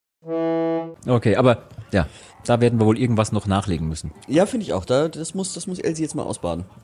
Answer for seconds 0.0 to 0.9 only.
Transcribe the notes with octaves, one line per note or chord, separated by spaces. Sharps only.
E3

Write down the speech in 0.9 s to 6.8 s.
Okay, aber ja, da werden wir wohl irgendwas noch nachlegen müssen. Ja, finde ich auch. Da, das, muss, das muss Elsie jetzt mal ausbaden.